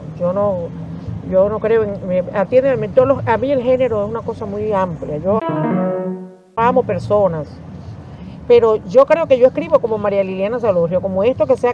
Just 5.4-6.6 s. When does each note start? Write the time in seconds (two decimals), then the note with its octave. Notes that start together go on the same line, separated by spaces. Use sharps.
5.41 E4
5.49 D#3
5.56 D#4
5.64 A#3
5.71 F#3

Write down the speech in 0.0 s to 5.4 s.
yo no, yo no creo en, atiende, a mí el género es una cosa muy amplia, yo